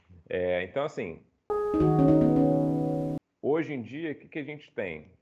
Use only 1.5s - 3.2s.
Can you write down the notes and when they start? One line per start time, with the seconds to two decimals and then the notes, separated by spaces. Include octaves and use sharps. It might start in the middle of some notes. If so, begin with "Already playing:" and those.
Already playing: G#4
1.74 D#4
1.80 D#3 F#4
1.99 C#4
2.08 D#4
2.21 B3
2.36 C#4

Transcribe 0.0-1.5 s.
É, então, assim,